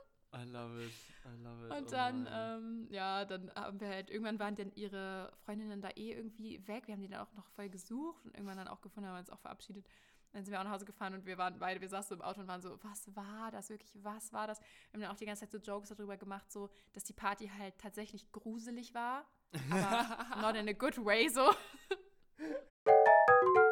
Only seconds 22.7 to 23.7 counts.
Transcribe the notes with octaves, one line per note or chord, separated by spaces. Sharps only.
A4 C#5 D#5 F#5 G5
D#5 E5 G#5 A#5 A6
B4 G5 D#6 G#6
F#4 C6
A4 F#5 F6